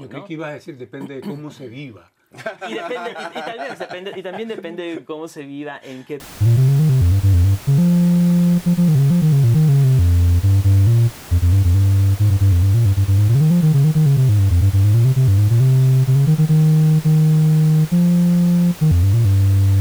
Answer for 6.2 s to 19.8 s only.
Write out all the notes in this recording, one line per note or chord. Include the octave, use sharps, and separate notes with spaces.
G#2
A#2
C3
C#3
D#3
C3
F2
G2
G2
F2
G2
C#3
F3
F3
F3
D#3
C3
C#3
F3
D#3
C#3
A#2
D#3
C#3
C3
F2
G2
G2
A#2
F2
F2
G2
F2
G2
G#2
G2
G2
F2
G2
A#2
G2
G2
G2
G#2
A#2
C#3
D#3
F3
D#3
C#3
D#3
D#3
C#3
C3
G#2
G2
F2
G2
G2
G#2
A#2
C3
C3
G2
G#2
A#2
C3
C3
C#3
D#3
D#3
D#3
D#3
F3
D#3
F2
G2
A#2
G2